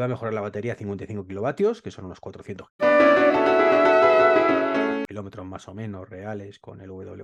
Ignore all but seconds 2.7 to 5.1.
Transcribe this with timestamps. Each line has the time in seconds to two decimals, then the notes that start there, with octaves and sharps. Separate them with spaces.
2.82 B3 D4 D5
3.00 C#4 E4
3.16 D4 F#4
3.34 F#4 A4 E5
3.46 F#4 A4
3.59 E4 G#4
3.72 D4 F#4
3.85 F#4 A4
4.02 G#4 B4
4.20 F#4 A4
4.36 E4 G#4
4.49 C#4 E4
4.74 A3 C#4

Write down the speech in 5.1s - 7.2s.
kilómetros más o menos reales con el W,